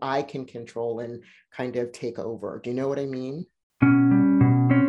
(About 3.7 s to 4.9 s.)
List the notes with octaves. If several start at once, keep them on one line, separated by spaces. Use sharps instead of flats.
B2 C#4
G3
B2
C4 C#4